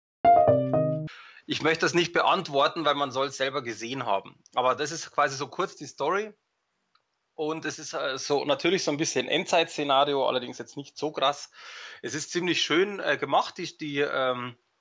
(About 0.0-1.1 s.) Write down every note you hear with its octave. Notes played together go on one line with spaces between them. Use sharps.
F5
D#5
C3 D5
D#3 D#5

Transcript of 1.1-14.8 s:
Ich möchte das nicht beantworten, weil man soll es selber gesehen haben. Aber das ist quasi so kurz die Story. Und es ist äh, so natürlich so ein bisschen Endzeit-Szenario, allerdings jetzt nicht so krass. Es ist ziemlich schön äh, gemacht, die, die, ähm,